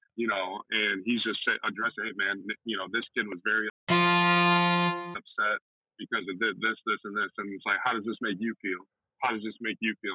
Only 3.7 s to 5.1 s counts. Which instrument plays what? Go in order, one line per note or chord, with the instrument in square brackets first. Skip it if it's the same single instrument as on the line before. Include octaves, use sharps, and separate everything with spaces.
[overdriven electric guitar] F3 [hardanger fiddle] F4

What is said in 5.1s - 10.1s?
upset because it did this, this, and this. And it's like, how does this make you feel? How does this make you feel?